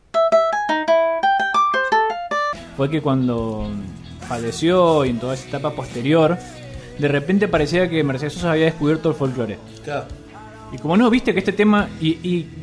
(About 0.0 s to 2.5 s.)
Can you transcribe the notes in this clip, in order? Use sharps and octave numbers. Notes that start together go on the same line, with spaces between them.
E5
E5
G#5
D#4
E4
G5
G5
D6
C5
A4
F5
D5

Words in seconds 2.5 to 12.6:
fue que cuando falleció y en toda esa etapa posterior, de repente parecía que Mercedes Sosa había descubierto el folclore. Claro. Y como no, viste que este tema. Y, y